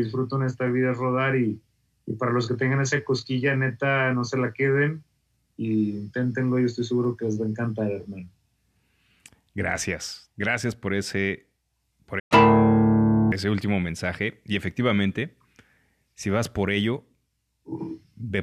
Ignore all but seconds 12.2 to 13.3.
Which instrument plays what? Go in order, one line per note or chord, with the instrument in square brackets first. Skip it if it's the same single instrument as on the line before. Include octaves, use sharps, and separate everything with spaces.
[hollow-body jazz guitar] D2 A2 A#4 A5 B5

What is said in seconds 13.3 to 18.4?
ese último mensaje. Y efectivamente, si vas por ello, ve